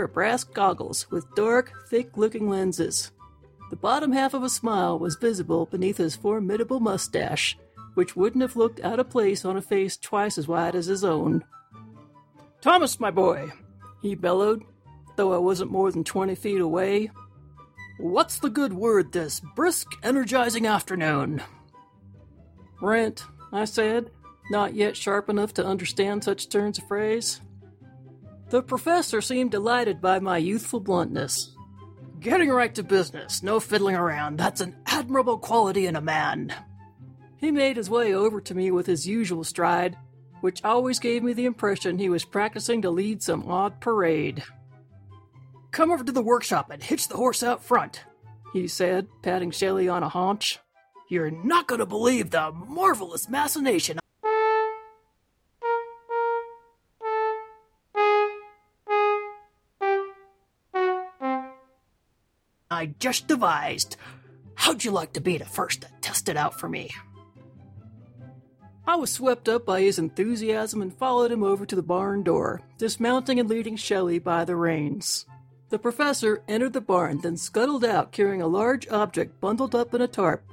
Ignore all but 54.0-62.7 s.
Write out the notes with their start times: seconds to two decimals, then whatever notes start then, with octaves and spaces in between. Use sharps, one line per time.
54.25 A4
55.63 A#4
56.10 A#4
57.03 A4
57.96 G#4
58.89 G#4
59.82 G4
60.75 F#4
61.22 C4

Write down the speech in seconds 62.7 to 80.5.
I just devised. How'd you like to be the first to test it out for me? I was swept up by his enthusiasm and followed him over to the barn door, dismounting and leading Shelley by the reins. The professor entered the barn, then scuttled out carrying a large object bundled up in a tarp